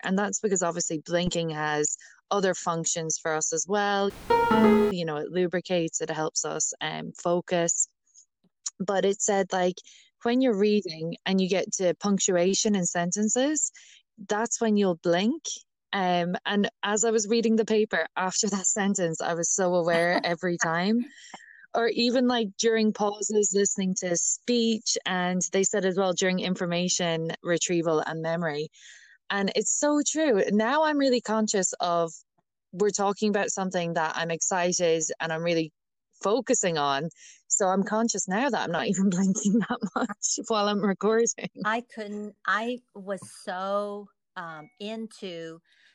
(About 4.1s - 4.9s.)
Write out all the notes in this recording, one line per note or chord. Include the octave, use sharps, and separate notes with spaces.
A#4
A3
G#4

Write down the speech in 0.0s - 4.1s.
And that's because obviously blinking has other functions for us as well.